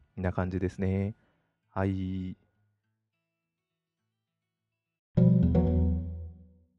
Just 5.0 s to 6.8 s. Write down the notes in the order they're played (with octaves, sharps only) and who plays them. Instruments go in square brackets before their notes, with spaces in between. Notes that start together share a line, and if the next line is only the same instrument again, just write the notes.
[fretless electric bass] B2 F3 G3
E2
E3 F#3
E2